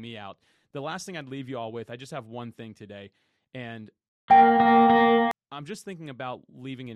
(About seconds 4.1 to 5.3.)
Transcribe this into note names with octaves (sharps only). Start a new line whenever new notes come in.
A#3 G5
A#3
A#3